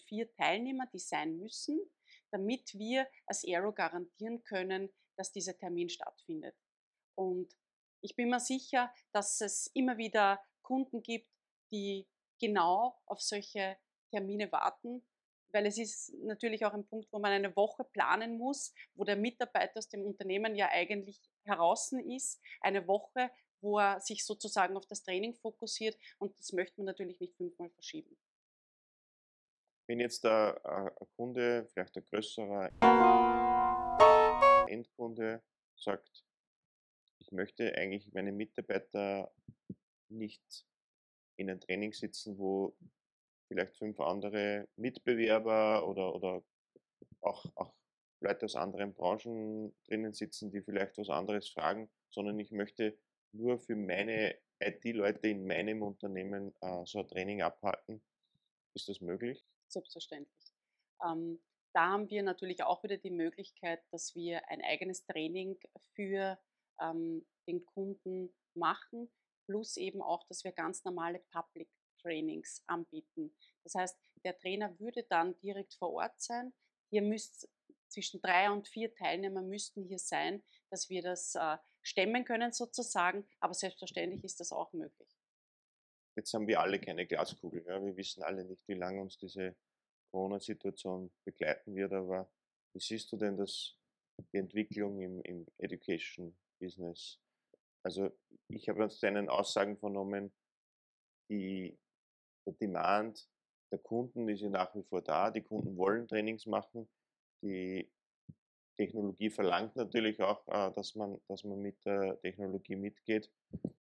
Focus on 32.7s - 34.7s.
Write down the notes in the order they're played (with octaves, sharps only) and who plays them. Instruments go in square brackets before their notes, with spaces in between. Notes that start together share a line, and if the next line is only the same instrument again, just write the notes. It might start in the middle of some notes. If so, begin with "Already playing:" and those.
[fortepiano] A#3 [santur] B3 F#4 A5
[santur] F4 D#6
[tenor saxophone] A4 [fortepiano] D#5 A#5 C#6
[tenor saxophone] C#5